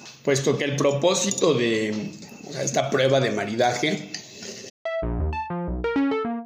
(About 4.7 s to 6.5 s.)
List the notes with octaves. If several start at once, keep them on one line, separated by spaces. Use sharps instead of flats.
E5
A#1
D#2
A5
F3
B1
A#4
C#4
A4
A#3